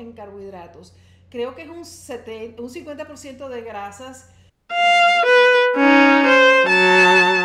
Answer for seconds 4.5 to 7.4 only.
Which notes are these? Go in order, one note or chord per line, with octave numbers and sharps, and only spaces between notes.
F5
B4
C#4 D#4
C5
F#3 A5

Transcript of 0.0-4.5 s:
en carbohidratos. Creo que es un, un 50% de grasas